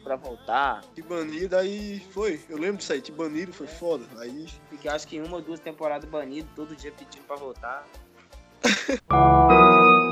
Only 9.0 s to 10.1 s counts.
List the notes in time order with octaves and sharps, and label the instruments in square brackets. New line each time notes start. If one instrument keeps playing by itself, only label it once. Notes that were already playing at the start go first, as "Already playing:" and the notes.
[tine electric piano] C#2 [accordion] E3 [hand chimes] F#5 D6
[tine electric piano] F3 F#3 B3 [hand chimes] A#4 [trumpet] D#6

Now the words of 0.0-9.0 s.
pra voltar. te banido, aí foi. Eu lembro disso aí, te baniram, foi foda. Aí. Fiquei acho que uma ou duas temporadas banido, todo dia pedindo pra voltar.